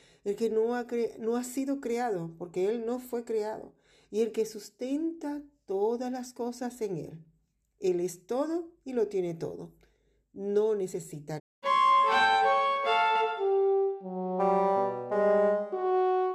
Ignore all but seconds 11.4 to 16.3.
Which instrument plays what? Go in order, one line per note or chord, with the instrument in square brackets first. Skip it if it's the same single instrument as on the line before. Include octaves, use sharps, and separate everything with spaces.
[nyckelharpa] C#5 C6
A4 G5
C#5
A4 F5
[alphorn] G4
F#3
[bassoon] G3
[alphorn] B2
[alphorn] G3 [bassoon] G#3
[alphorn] F#4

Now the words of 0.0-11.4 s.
el que no ha, no ha sido creado, porque Él no fue creado, y el que sustenta todas las cosas en Él. Él es todo y lo tiene todo. No necesita